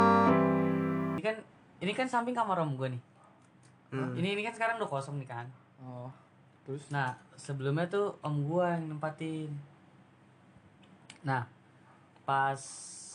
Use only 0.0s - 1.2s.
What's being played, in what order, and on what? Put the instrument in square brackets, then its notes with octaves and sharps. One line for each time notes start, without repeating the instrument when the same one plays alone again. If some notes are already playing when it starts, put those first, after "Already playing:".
Already playing: [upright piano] G2 G3 C4 [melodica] A#3
[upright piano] E3 G3 C4 E4